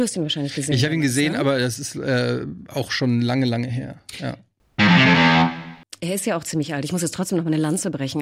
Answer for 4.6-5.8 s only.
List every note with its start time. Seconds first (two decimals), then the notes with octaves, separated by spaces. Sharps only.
4.79 G#2
4.88 F2
4.97 C3
5.05 F2
5.14 E2